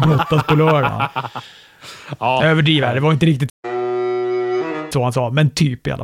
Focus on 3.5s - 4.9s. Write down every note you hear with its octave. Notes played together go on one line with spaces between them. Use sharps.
B2
E3
D#3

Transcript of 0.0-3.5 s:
brottas på lördag. Ja. Överdriver, det var inte riktigt